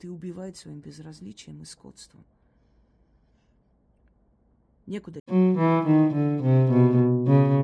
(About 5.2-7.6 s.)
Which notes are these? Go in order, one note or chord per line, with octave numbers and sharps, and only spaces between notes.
F#3
E3
D#3
D3
C3
B2
C#3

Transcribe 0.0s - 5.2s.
и убивают своим безразличием и скотством. Некуда